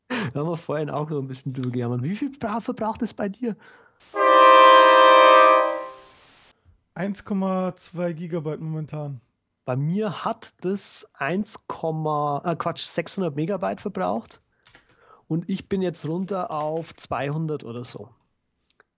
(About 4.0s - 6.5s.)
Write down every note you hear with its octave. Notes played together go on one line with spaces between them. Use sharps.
D#4 E4 G4 C5 D5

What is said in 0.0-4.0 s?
Da haben wir vorhin auch noch ein bisschen drüber gejammert. Wie viel verbraucht es bei dir?